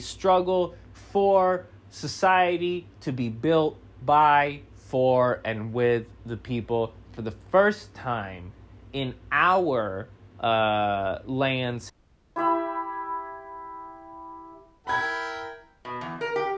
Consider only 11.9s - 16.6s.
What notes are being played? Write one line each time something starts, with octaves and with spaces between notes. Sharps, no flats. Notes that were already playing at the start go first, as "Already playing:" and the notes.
E4 G4 E5 B5
E4 A#4 G5 B5 G#6
B2
E2
A#4
G4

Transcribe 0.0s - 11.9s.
struggle for society to be built by, for, and with the people for the first time in our uh, land's